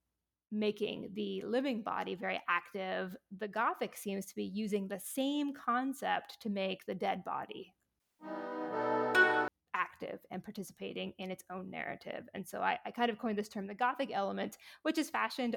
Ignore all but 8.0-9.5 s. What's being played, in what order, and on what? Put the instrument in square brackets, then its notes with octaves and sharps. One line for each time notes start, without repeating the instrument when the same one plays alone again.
[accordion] E3 G3 B3 D#4
B2 G3 B3 D#4 A4
[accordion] B2 G3 B3 D#4 A4 [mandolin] F#4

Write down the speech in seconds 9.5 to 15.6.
active and participating in its own narrative. And so I, I, kind of coined this term, the Gothic element, which is fashioned